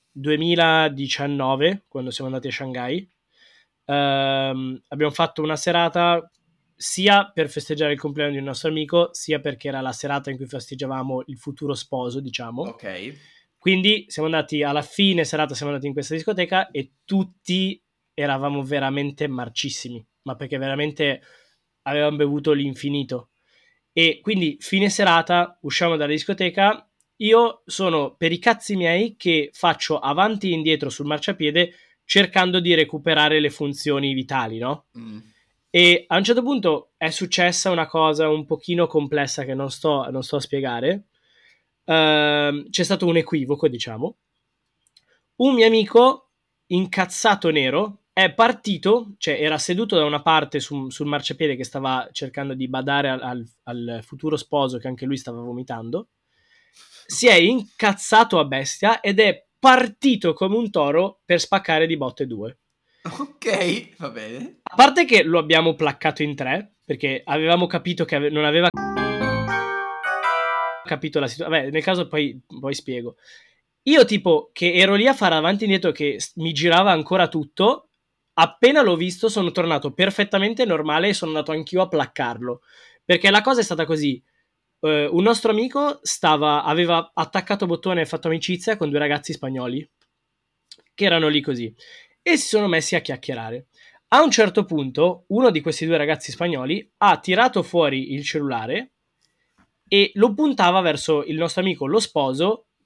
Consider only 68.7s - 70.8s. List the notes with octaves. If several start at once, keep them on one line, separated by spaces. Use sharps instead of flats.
C#2 G4
C2 G#3 G5 D6 G#6 C7
A1 C4 G5 C#6 C#7
G4 A#4 G5 C#6
G4 C#5 D#5 F#5
B4 E5 F5 G5 B5 D6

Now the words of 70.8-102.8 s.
capito la situazione. Vabbè, nel caso poi, poi spiego. Io tipo che ero lì a fare avanti e indietro che mi girava ancora tutto, appena l'ho visto sono tornato perfettamente normale e sono andato anch'io a placcarlo. Perché la cosa è stata così eh, un nostro amico stava, aveva attaccato bottone e fatto amicizia con due ragazzi spagnoli che erano lì così e si sono messi a chiacchierare. A un certo punto, uno di questi due ragazzi spagnoli ha tirato fuori il cellulare e lo puntava verso il nostro amico, lo sposo,